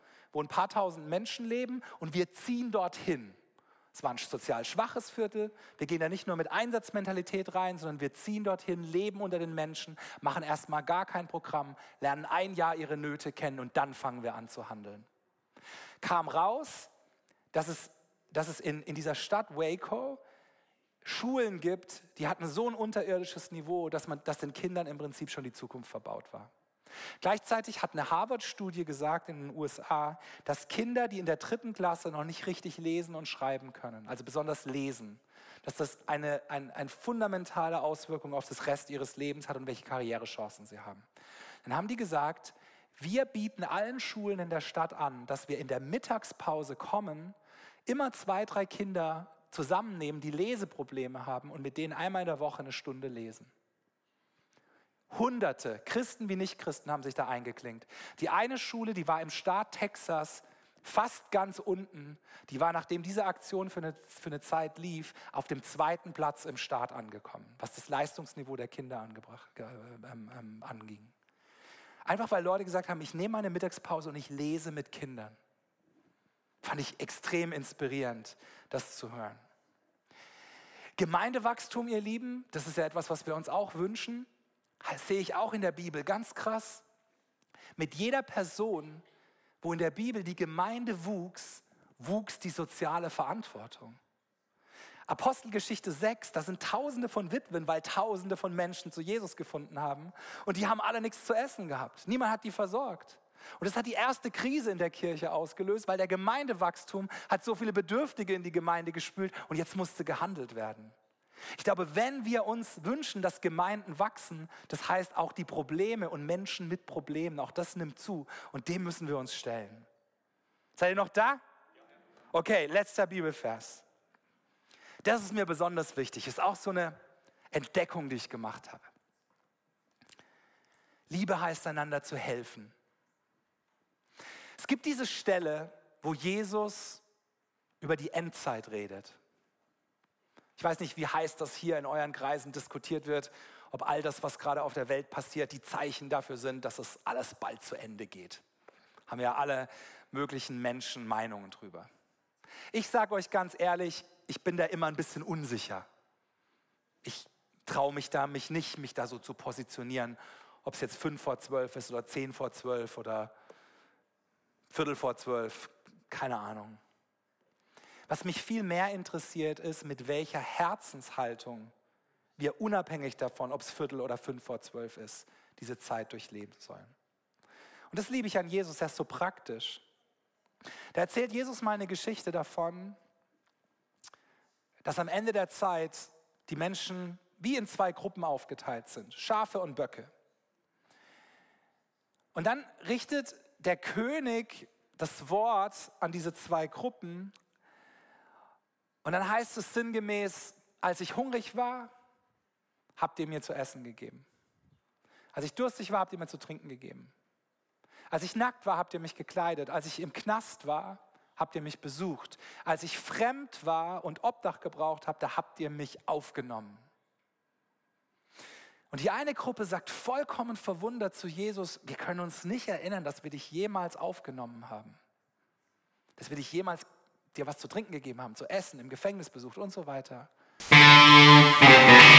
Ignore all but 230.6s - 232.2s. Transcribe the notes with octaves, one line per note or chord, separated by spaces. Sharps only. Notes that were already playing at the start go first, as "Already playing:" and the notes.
D3
C#3
C3
B2
D3